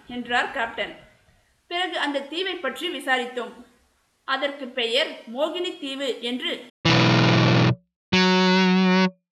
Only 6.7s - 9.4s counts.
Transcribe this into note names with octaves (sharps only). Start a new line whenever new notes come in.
B1 E3
F#3